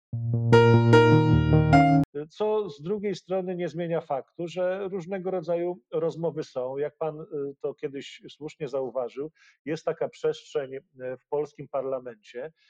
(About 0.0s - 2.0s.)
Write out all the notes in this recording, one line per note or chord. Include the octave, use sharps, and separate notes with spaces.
A#2
A#2
A#2 A#4
A#2
D#4 A#4
D#3
D#2
D#3
C#4 F5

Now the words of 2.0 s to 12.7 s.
co z drugiej strony nie zmienia faktu, że różnego rodzaju rozmowy są. Jak pan to kiedyś słusznie zauważył, jest taka przestrzeń w polskim parlamencie,